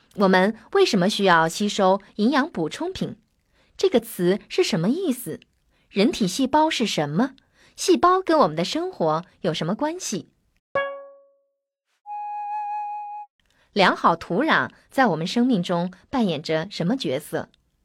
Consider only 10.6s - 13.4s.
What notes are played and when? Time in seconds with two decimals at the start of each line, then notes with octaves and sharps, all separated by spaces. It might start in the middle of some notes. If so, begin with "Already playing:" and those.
10.75 C#5
12.07 G#5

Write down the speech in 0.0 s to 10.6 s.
我们为什么需要吸收营养补充品？这个词是什么意思？人体细胞是什么？细胞跟我们的生活有什么关系？